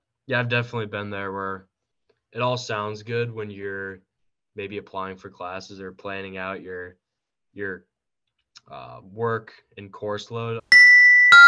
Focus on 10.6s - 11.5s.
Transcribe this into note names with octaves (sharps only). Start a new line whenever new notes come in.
B6
F6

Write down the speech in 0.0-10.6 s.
yeah, I've definitely been there where it all sounds good when you're maybe applying for classes or planning out your your uh, work and course load.